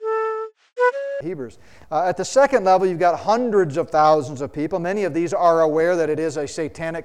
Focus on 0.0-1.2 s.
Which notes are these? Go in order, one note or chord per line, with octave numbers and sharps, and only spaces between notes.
A4
B4
C#5